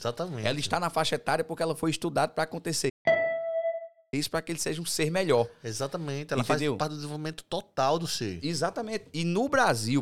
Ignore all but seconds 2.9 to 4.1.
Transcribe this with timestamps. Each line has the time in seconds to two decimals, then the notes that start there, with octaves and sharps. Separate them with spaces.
3.07 E5